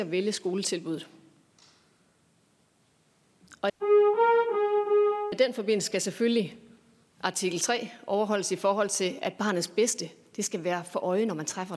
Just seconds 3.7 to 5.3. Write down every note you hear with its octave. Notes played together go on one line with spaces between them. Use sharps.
G#4
A#4
G#4
G#4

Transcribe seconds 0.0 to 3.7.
at vælge skoletilbuddet. Og